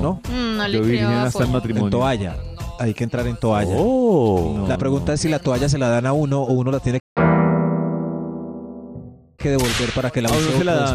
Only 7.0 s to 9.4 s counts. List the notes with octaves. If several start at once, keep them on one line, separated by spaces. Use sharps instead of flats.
E2 E3 G3 A#3